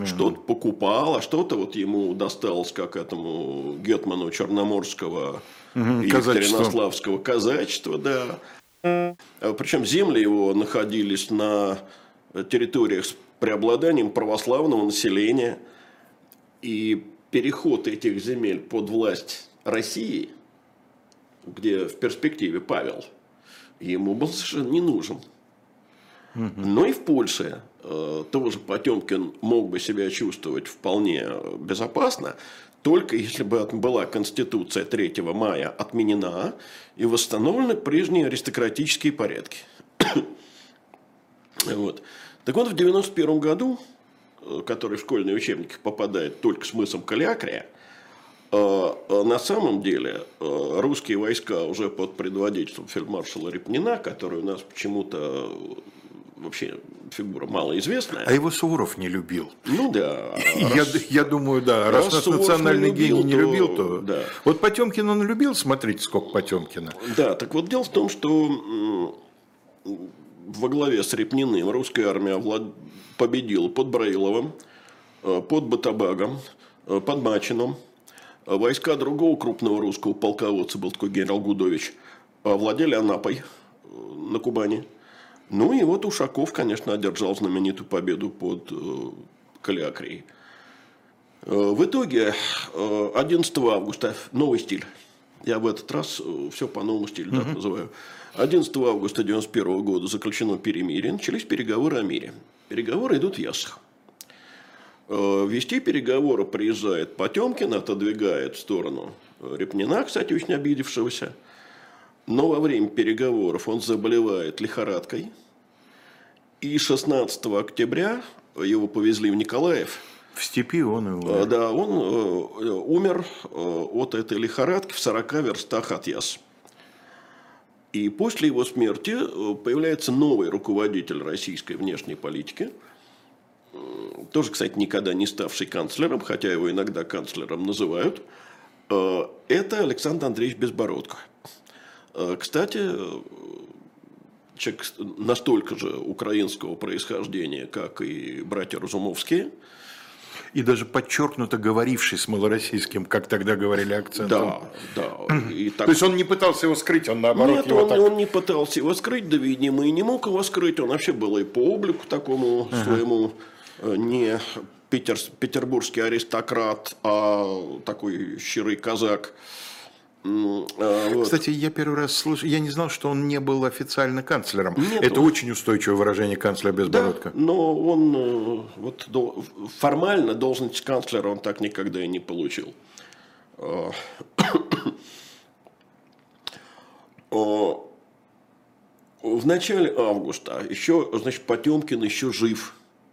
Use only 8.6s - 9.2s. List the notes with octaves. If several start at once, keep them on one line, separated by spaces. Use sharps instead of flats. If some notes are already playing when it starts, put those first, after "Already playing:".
F3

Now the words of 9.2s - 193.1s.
А Причем земли его находились на территориях с преобладанием православного населения. И переход этих земель под власть России, где в перспективе Павел, ему был совершенно не нужен. Но и в Польше э, тоже Потемкин мог бы себя чувствовать вполне безопасно, только если бы была Конституция 3 мая отменена и восстановлены прежние аристократические порядки. вот. Так вот, в 91 году, который в школьные учебники попадает только с мысом Калиакрия, э, на самом деле русские войска уже под предводительством фельдмаршала Репнина, который у нас почему-то вообще фигура малоизвестная. А его Суворов не любил. Ну да. Я, я думаю, да. Раз, раз наш национальный не любил, гений не любил, то... Да. Вот Потемкин он любил, смотрите, сколько Потемкина. Да, так вот дело в том, что во главе с Репниным русская армия влад... победила под Браиловым, э, под Батабагом, э, под Мачином. Войска другого крупного русского полководца, был такой генерал Гудович, владели Анапой э, на Кубани. Ну и вот Ушаков, конечно, одержал знаменитую победу под э, Калиакрией. Э, в итоге 11 э, августа новый стиль. Я в этот раз э, все по новому стилю так называю. 11 августа 1991 года заключено перемирие, начались переговоры о мире. Переговоры идут в Ясах. Э, вести переговоры приезжает Потемкин, отодвигает в сторону Репнина, кстати, очень обидевшегося. Но во время переговоров он заболевает лихорадкой. И 16 октября его повезли в Николаев. В степи он и умер. Э, Да, он э, умер э, от этой лихорадки в 40 верстах от Яс. И после его смерти э, появляется новый руководитель российской внешней политики, тоже, кстати, никогда не ставший канцлером, хотя его иногда канцлером называют. Э, Это Александр Андреевич Безбородко. Э, Кстати, э, человек настолько же украинского происхождения, как и братья Разумовские. И даже подчеркнуто говоривший с малороссийским, как тогда говорили акцентом. Да, да. И так- То есть он не пытался его скрыть, он наоборот Нет, его он, так... он не пытался его скрыть, да, видимо, и не мог его скрыть. Он вообще был и по облику такому своему э, не питер, петербургский аристократ, а такой щирый казак. Э, вот. Кстати, я первый раз слышу, я не знал, что он не был официально канцлером. Нет, Это он- очень устойчивое выражение канцлера Да, Безбородко. но он э, вот формально должность канцлера он так никогда и не получил. Э, э, В начале августа еще, значит, Потемкин еще жив.